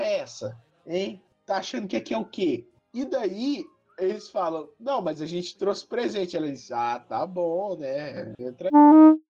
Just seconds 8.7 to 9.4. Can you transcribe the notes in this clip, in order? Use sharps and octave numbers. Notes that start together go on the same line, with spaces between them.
D4
D#4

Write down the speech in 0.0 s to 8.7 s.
é essa? Hein? Tá achando que aqui é o quê? E daí eles falam: Não, mas a gente trouxe presente. Ela diz: Ah, tá bom, né? Entra